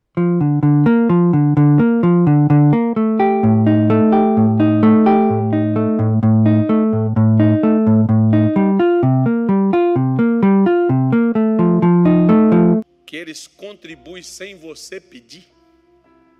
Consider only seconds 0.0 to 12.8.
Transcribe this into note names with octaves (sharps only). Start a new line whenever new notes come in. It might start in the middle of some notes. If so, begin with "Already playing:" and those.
F3
D3
D3
A#3
F3
D3
D3
A#3
F3
D3
D3
A#3
A3
G4
A2
D#4
A3
G4
A2
D#4
A3
G4
A2
D#4
A3
A2
A2
D#4
A3
A2
A2
D#4
A3
A2
A2
D#4
G3
F4
C3
A#3
G3
F4
C3
A#3
G3
F4
C3
A#3
A3
F3
F3
D#4
A3
F3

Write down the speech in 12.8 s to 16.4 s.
que eles contribuem sem você pedir?